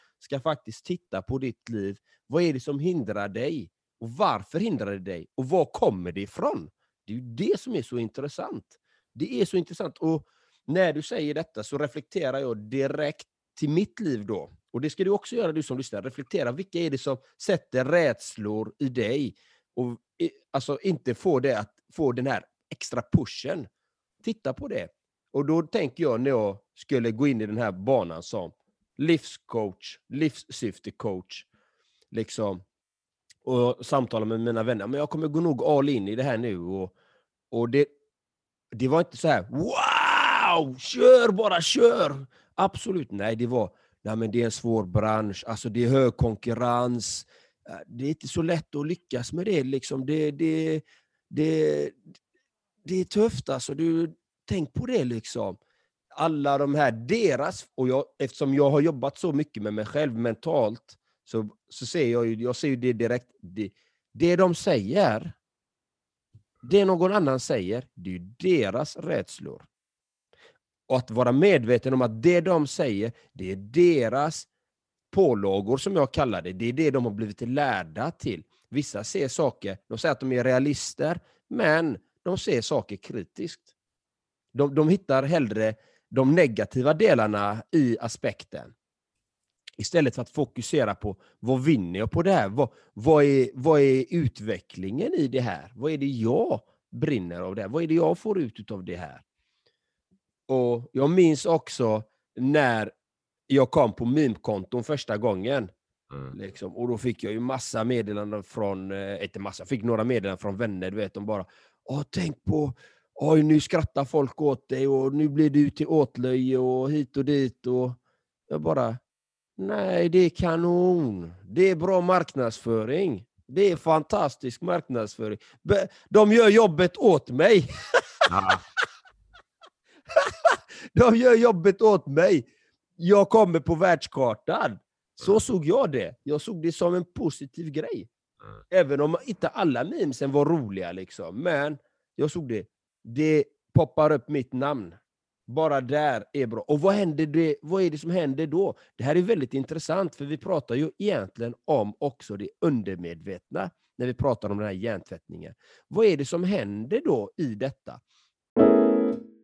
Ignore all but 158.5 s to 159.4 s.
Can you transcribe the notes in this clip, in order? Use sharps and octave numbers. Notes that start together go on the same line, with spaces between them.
A3 B3 C#4 E4 G#4 A#4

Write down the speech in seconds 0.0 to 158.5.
ska faktiskt titta på ditt liv. Vad är det som hindrar dig Och varför hindrar det dig? Och var kommer det ifrån? Det är ju det som är så intressant. Det är så intressant. Och när du säger detta så reflekterar jag direkt till mitt liv då. Och det ska du också göra, du som lyssnar. Reflektera, vilka är det som sätter rädslor i dig? Och eh, alltså inte få, det att, få den här extra pushen. Titta på det. Och då tänker jag när jag skulle gå in i den här banan som livscoach, livssyftecoach, liksom, och samtala med mina vänner. Men jag kommer gå nog all in i det här nu. Och, och det, det var inte så här wow, kör bara, kör! Absolut, nej, det var nej, men det är en svår bransch, alltså det är hög konkurrens. Eh, det är inte så lätt att lyckas med det. Liksom. Det, det, det, det är tufft alltså. Du, tänk på det liksom. Alla de här, deras, och jag, eftersom jag har jobbat så mycket med mig själv mentalt, så, så ser jag, jag ser ju det direkt. Det, det de säger, det någon annan säger, det är deras rädslor. Och att vara medveten om att det de säger, det är deras pålagor som jag kallar det. Det är det de har blivit lärda till. Vissa ser saker, de säger att de är realister, men de ser saker kritiskt. De, de hittar hellre de negativa delarna i aspekten. Istället för att fokusera på vad vinner jag på det här? Vad, vad, är, vad är utvecklingen i det här? Vad är det jag brinner av det här? Vad är det jag får ut av det här? Och Jag minns också när jag kom på meme-konton första gången. Mm. Liksom. Och då fick jag ju massa meddelanden från, eh, inte massa, fick några meddelanden från vänner, du vet, de bara Åh, tänk på, oj nu skrattar folk åt dig och nu blir du till åtlöje och hit och dit. Och jag bara, nej det är kanon. Det är bra marknadsföring. Det är fantastisk marknadsföring. De gör jobbet åt mig. De gör jobbet åt mig. Jag kommer på världskartan. Så mm. såg jag det. Jag såg det som en positiv grej. Mm. Även om inte alla memesen var roliga. Liksom. Men jag såg det. Det poppar upp mitt namn. Bara där är bra. Och vad, händer det, vad är det som händer då? Det här är väldigt intressant, för vi pratar ju egentligen om också det undermedvetna, när vi pratar om den här hjärntvättningen. Vad är det som händer då i detta?